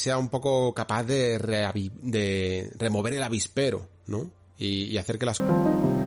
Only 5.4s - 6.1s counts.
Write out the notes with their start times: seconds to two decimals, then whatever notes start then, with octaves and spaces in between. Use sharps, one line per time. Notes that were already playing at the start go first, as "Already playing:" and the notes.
Already playing: D#3 G3 C4
5.49 F3
5.65 D#4
5.83 C3